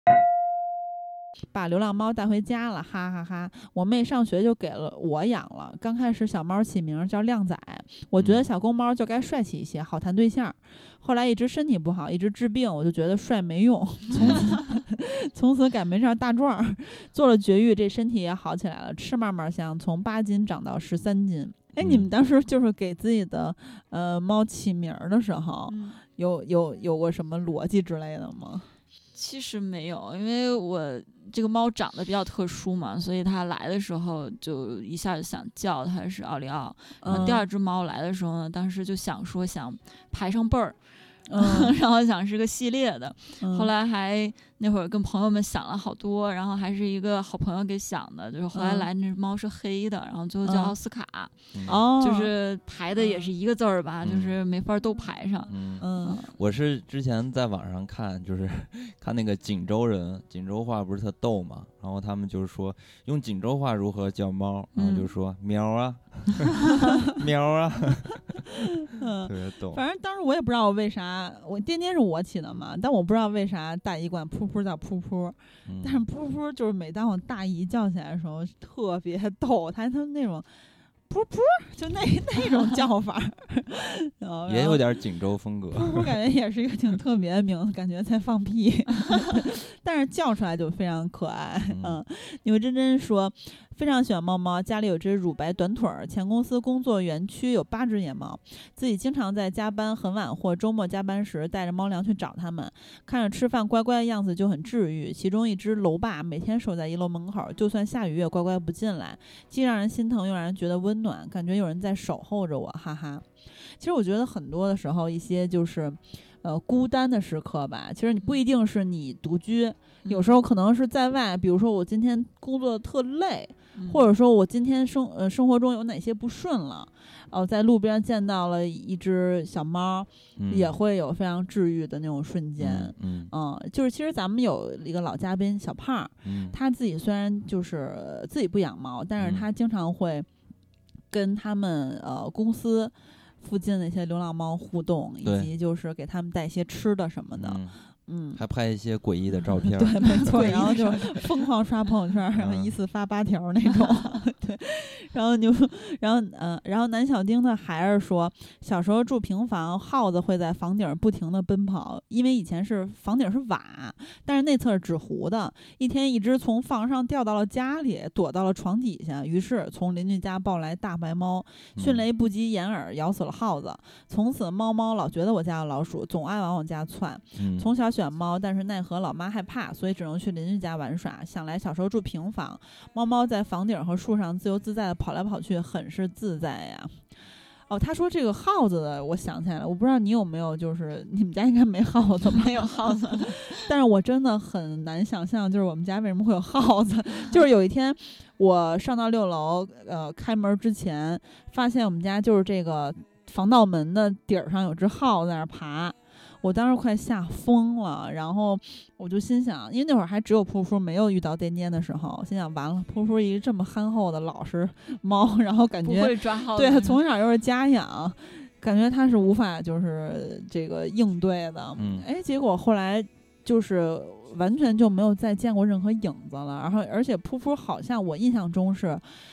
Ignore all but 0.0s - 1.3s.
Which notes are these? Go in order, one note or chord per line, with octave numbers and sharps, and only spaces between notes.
F5